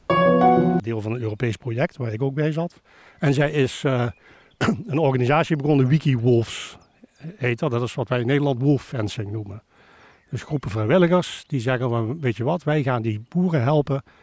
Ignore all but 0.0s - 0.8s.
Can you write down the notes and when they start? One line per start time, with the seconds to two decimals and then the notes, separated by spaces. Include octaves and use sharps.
0.10 F3 C#5
0.25 B3
0.41 F#4 F#5
0.57 F3